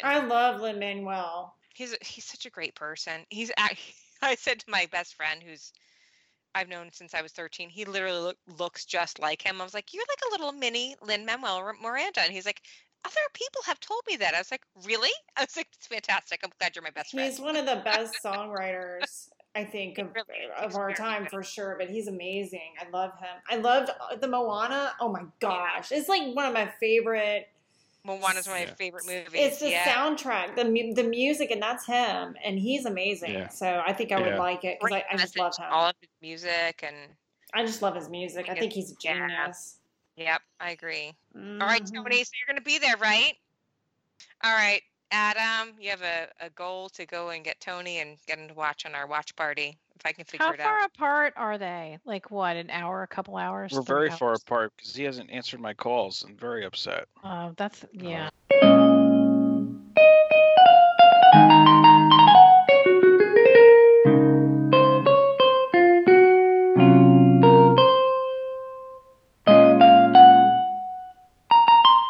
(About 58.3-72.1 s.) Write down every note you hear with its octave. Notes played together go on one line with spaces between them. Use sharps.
C#5
A#2 F3 G#3 C#4 D#5
D#5
D#5
F#5
F5
F5
F5
F#5
D#3 G#3 D#4 G#5
A#5
C6
A#5
C6
A#5
G#5
F#5
C#5
F#4
F#4
G#4
A#4
C5
A#4
C#3 G#3 D#4
C5
C#5
C5
F4
F#4
C3 F#3 C#4 F4
A#4
C5
A#2 G#3 C#4 F4 D#5
F5
F#5
A#5
A#5
C6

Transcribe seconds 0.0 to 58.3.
I love Lin Manuel. he's he's such a great person. He's act- I said to my best friend who's I've known since I was 13. He literally look, looks just like him. I was like, "You're like a little mini Lin Manuel Miranda," and he's like, "Other people have told me that." I was like, "Really?" I was like, "It's fantastic. I'm glad you're my best friend." He's one of the best songwriters, I think, of, really of our time good. for sure. But he's amazing. I love him. I loved the Moana. Oh my gosh, it's like one of my favorite. Moana's one of my Yeah. favorite movies. It's the yeah. soundtrack, the the music, and that's him, and he's amazing. Yeah. So I think I would like it because I, I just love him. All of his music and I just love his music. I think he's a Yeah. genius. yep, I agree. All right, Mhm. Tony, so you're going to be there, right? All right, Adam, you have a, a goal to go and get Tony and get him to watch on our watch party. If I can figure how it out. How far apart are they? Like what? An hour? A couple hours? We're three very far apart because he hasn't answered my calls. I'm very upset. Oh, that's yeah.